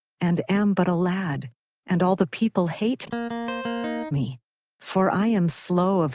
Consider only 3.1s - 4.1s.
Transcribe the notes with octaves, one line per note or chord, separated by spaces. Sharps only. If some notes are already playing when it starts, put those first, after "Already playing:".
A#3
A#3
C5
A#3
D#4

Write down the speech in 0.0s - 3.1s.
and am but a lad, and all the people hate